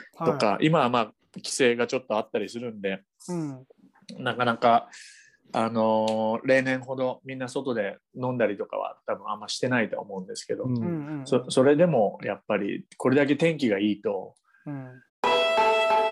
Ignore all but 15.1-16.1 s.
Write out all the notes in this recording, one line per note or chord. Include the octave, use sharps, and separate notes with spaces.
B4 E5
A4
A4